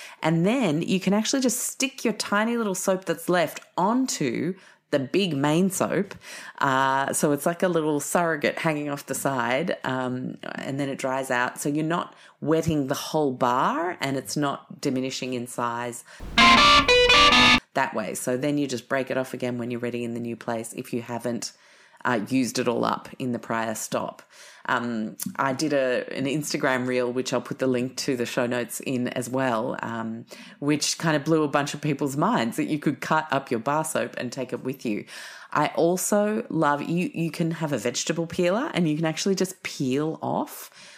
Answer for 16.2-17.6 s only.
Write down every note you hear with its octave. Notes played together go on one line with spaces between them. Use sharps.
A#3 C4
C#4 D5
B4
B4 D5
B3 D4